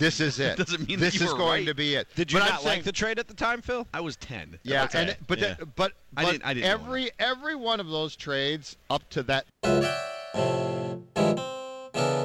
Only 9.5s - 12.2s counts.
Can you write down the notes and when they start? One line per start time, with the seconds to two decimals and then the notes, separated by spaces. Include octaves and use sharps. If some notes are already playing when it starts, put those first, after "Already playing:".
9.64 C#2 F#2 F4 B4 E5 F#5
9.81 C#5 D5 E5 F#5 G5
10.35 F2 A2 C3 A3
11.16 G2 D#3 F3 G3 G#3 E4
11.37 C4
11.94 C#3 E3 B3 D4 A4 A#4